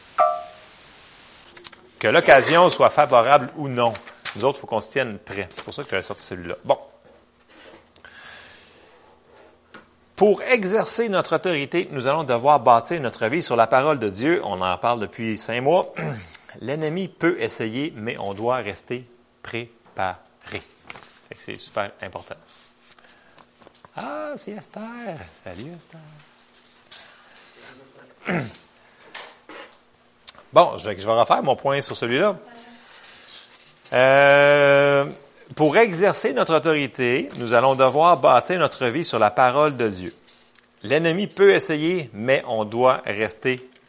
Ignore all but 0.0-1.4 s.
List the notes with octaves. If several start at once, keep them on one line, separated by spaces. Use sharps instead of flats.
D#5 F5 F#5 D6 E6